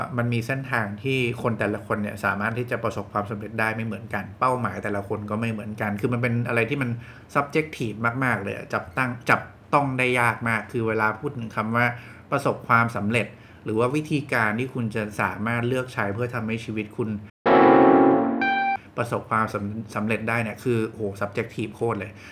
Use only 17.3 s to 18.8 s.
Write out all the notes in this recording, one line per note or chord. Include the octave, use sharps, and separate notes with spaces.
A#3 C4 C#4 E4 F#4 A4
G5